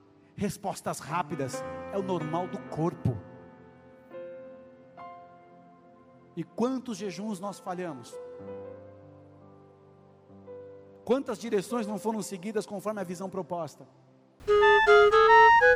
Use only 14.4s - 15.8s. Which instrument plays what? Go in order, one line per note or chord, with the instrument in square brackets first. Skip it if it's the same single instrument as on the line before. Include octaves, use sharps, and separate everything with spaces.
[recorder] G#4
[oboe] A5
[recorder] G#4 [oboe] F5
[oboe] G#4 [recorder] A4
[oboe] A#5
[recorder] B4 [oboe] G#5